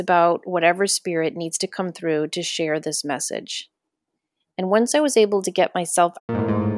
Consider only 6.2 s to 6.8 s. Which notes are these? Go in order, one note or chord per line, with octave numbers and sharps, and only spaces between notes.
A#2
G#2
A2
G#2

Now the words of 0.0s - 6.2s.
about whatever spirit needs to come through to share this message. And once I was able to get myself